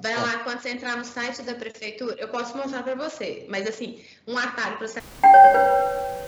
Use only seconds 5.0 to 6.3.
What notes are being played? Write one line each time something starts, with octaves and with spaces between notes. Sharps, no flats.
G5
C#5
C#5
B4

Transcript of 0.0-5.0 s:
vai lá quando você entrar no site da prefeitura, eu posso mostrar para você, mas assim, um atalho para você